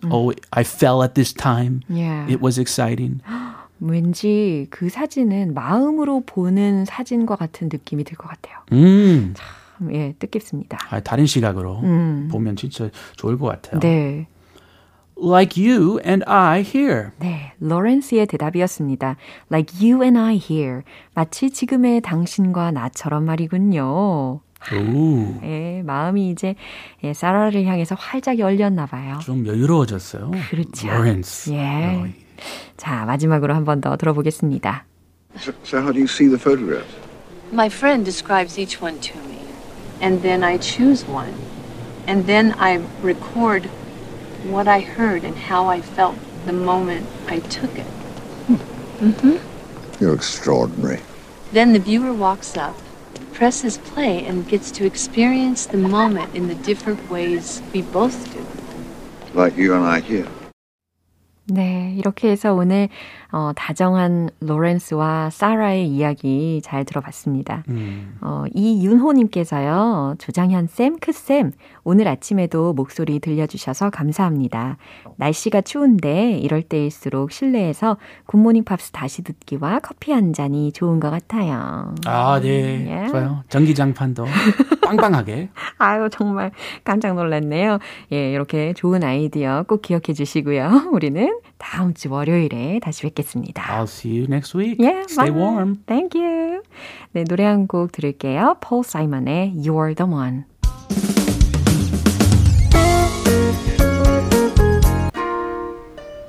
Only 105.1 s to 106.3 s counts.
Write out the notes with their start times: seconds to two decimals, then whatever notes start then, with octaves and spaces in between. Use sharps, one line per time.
105.14 A#3 D#4 F4 A#4
105.98 D5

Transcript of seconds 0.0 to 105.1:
Oh, I fell at this time. Yeah. It was exciting. 왠지 그 사진은 마음으로 보는 사진과 같은 느낌이 들 것 같아요. 음, 참, 예, 뜻깊습니다. 아, 다른 시각으로 보면 진짜 좋을 것 같아요. 네. Like you and I here. 네, 로렌스의 대답이었습니다. Like you and I here. 마치 지금의 당신과 나처럼 말이군요. 오, 예, 마음이 이제 예, 사라를 향해서 활짝 열렸나 봐요. 좀 여유로워졌어요. 그렇죠. Lawrence. 예. 어, 자, 마지막으로 한 번 더 들어보겠습니다. So, so how do you see the photographs? My friend describes each one to me, and then I choose one, and then I record what I heard and how I felt the moment I took it. Mm-hmm. You're extraordinary. Then the viewer walks up, presses play, and gets to experience the moment in the different ways we both do. Like you and I here. 네, 이렇게 해서 오늘 어, 다정한 로렌스와 사라의 이야기 잘 들어봤습니다. 음. 어, 이윤호님께서요, 조정현 쌤, 크 쌤, 오늘 아침에도 목소리 들려주셔서 감사합니다. 날씨가 추운데 이럴 때일수록 실내에서 굿모닝 팝스 다시 듣기와 커피 한 잔이 좋은 것 같아요. 아, 네. 예. 좋아요. 전기장판도 빵빵하게. 아유, 정말 깜짝 놀랐네요. 예, 이렇게 좋은 아이디어 꼭 기억해 주시고요. 우리는 다음 주 월요일에 다시 뵙겠습니다. I'll see you next week. Yeah, Stay bye. warm. Thank you. 네, 노래 한 곡 들을게요. 폴 사이먼의 You're the One.